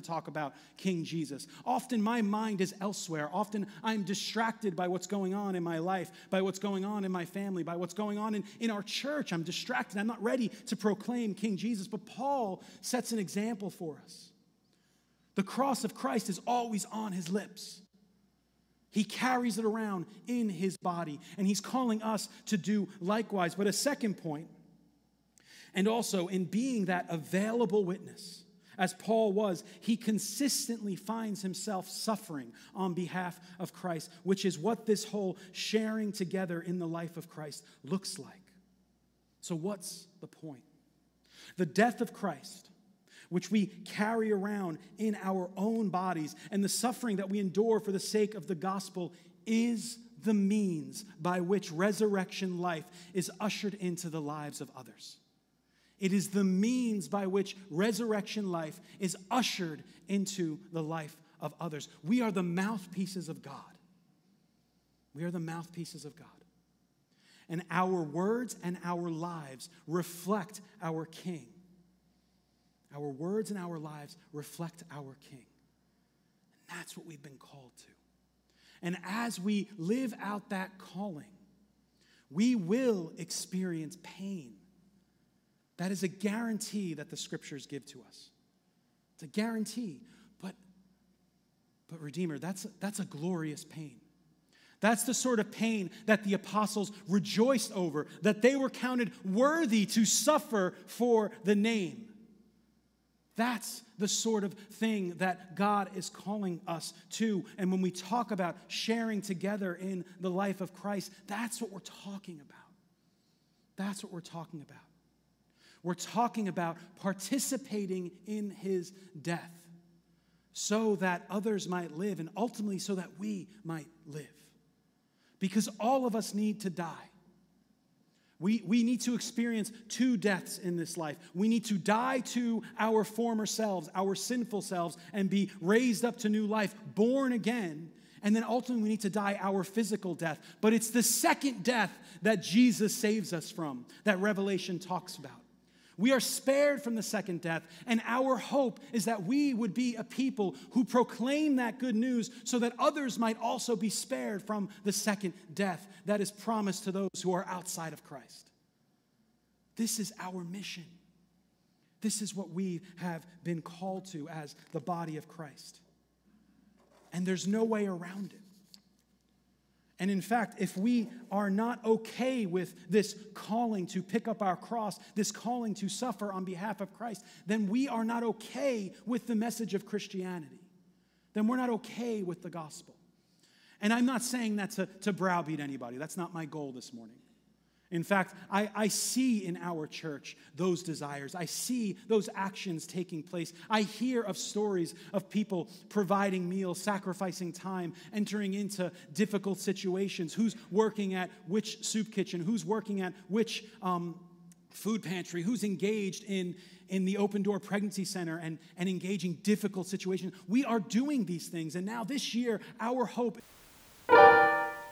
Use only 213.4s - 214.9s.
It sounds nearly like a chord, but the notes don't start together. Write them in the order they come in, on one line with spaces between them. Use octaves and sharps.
B4 A#4 D5 G5